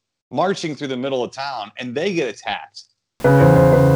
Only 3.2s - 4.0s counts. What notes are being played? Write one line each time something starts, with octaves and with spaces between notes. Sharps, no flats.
C#3 B4
E2 C5
E2 C5
C#3 B4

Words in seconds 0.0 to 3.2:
marching through the middle of town and they get attacked